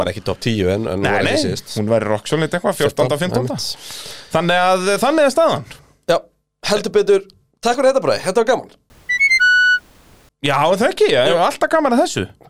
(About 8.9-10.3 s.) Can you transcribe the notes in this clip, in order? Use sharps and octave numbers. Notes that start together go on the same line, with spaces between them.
B6
C#7
C7
F#6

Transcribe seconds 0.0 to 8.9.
var ekki top 10 en, en hún Nei, var nei, ekki síðust hún væri rocksólít eitthvað, 14. 15. einmitt. Þannig að þannig er staðan Já, heldur betur Takk fyrir þetta bara, þetta var gaman.